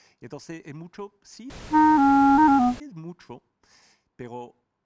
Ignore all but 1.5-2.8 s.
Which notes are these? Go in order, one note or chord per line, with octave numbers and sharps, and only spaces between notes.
D#4
C#4
D#4
C#4
B3